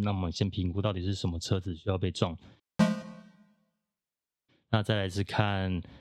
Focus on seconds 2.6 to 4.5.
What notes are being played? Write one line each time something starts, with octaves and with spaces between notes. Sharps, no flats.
F3 G#3 A3